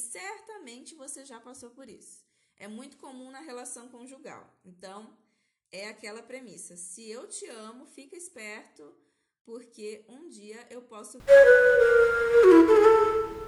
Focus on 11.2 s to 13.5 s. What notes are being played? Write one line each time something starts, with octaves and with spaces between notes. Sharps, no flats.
C#5
B4
A#4
F#4
E4
A4
G#4
A4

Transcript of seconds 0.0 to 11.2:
certamente você já passou por isso. É muito comum na relação conjugal. Então, é aquela premissa: se eu te amo, fica esperto porque um dia eu posso